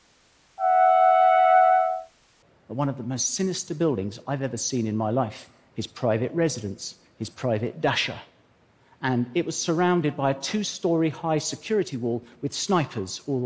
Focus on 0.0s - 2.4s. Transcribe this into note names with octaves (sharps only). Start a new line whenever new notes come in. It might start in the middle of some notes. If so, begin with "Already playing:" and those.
E5 F#5